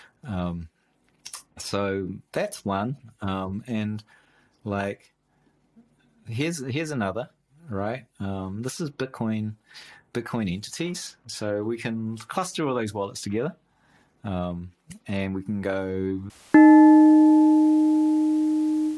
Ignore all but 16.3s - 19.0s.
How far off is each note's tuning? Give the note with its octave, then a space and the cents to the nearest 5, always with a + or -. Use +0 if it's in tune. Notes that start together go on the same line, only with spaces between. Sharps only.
D#4 -15